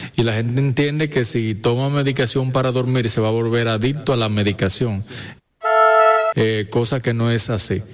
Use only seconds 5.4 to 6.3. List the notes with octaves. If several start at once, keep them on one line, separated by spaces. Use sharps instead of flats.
A4 E5 F5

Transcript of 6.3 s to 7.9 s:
cosa que no es así.